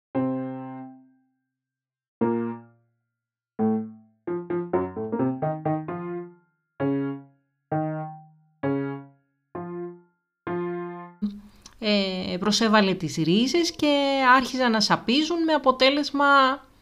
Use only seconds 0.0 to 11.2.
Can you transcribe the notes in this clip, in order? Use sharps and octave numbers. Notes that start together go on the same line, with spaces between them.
C3 C4
A#2 A#3
A2 A3
F3
F3
F#2 F#3
A2 A3
A#3
C3 C4
D#3 D#4
D#3 D#4
F3 F4
C#3 C#4
D#3 D#4
C#3 C#4
F3 F4
F3 F4